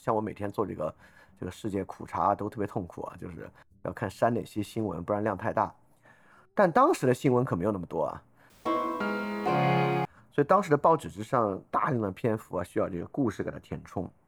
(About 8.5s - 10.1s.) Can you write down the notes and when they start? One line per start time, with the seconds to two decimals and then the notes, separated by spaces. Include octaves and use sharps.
8.65 B3 D#4 E4 C5 C6 C#6
9.00 G#3 A#5 F6
9.45 C#3 F3 F4 G#4 C5 D5 F#5 A#5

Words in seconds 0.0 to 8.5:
像我每天做这个这个世界苦茶都特别痛苦啊，就是。要看删哪些新闻，不然量太大。但当时的新闻可没有那么多啊，